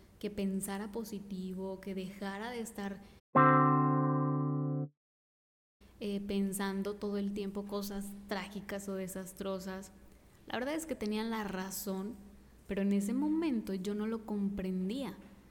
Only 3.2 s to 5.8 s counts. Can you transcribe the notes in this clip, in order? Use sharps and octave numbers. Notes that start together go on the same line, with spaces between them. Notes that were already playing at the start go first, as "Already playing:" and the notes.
D3 C4 F#4 C5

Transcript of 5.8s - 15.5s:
eh, pensando todo el tiempo cosas trágicas o desastrosas. La verdad es que tenían la razón pero en ese momento yo no lo comprendía.